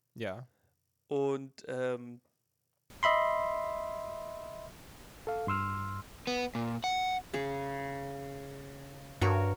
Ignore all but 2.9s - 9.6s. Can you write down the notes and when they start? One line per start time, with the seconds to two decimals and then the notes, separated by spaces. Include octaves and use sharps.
3.03 D#5 E5 B5 C6
5.27 A4 F5
5.47 G2 C6 E6 F6
6.27 B3
6.55 A#2
6.84 F#5
7.34 C#3 G#4
9.21 G2 F#4 A#4 C#5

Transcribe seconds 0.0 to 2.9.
Ja. und ähm,